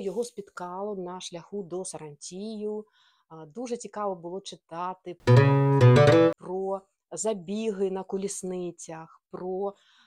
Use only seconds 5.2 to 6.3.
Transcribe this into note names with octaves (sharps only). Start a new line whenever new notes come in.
B2
C#3
B2
D3
D3
E3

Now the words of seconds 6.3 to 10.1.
про забіги на колісницях, про